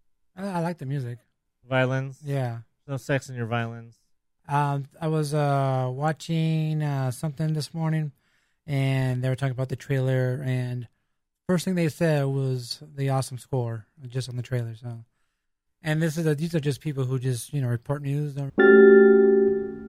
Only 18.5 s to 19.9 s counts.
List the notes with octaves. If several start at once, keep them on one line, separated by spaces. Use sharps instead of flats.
A3 C#4 F#4 G4 F6 A6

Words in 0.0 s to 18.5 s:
I, I like the music. violins. Yeah. No sex in your violins. Um, I was uh, watching uh, something this morning, and they were talking about the trailer. And first thing they said was the awesome score, just on the trailer. So, and this is a, these are just people who just you know report news, don't